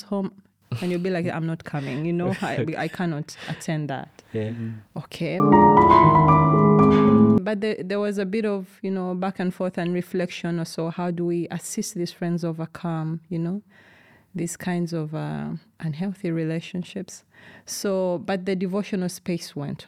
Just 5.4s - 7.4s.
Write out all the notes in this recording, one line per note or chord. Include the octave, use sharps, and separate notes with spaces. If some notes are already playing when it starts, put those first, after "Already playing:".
Already playing: D3 G#3 C#4 D6
F3 A#5
E4 B5
C6
D#3 C6
B5
C#4 D6
G#3
C4 D6
A2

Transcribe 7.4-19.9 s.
but the, there was a bit of you know back and forth and reflection. or so how do we assist these friends overcome you know these kinds of uh, unhealthy relationships? So, but the devotional space went